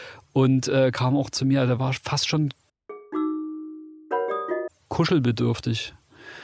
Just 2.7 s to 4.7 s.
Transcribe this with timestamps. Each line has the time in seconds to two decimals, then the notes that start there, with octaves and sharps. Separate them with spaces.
2.89 G#4
3.12 D#4 F#4 D6 E6
4.11 F#4 A#4 B4 C#5 F#5 B5
4.28 G4 D5 D#6
4.48 F4 F#4 D#5